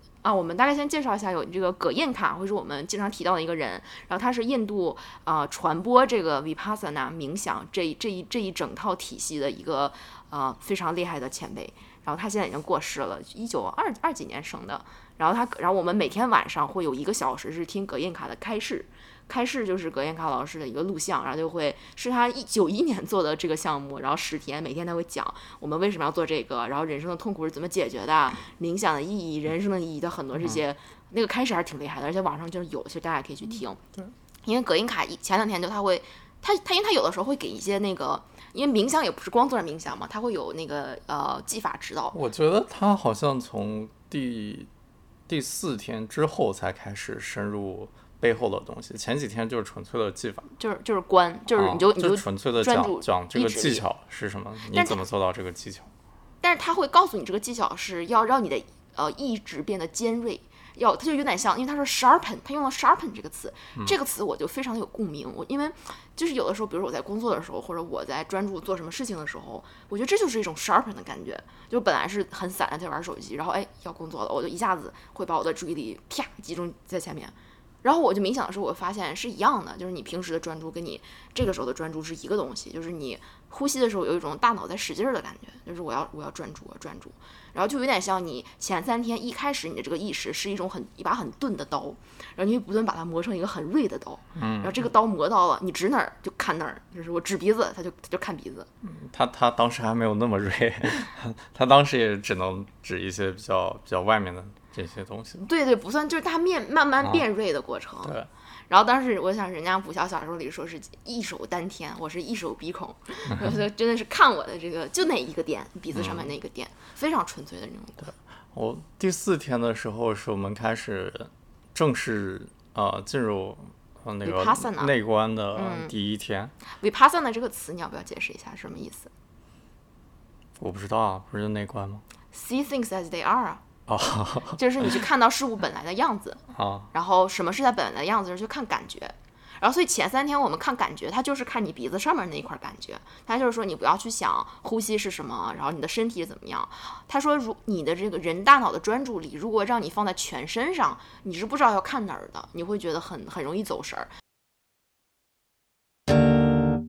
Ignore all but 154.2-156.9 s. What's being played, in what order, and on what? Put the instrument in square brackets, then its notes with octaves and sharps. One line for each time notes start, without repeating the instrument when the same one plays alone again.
[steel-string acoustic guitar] D#2 D3 A#4